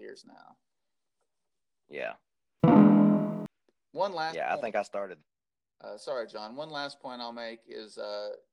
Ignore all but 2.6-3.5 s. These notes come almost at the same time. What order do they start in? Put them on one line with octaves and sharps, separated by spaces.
E3 A#3 D4 G#3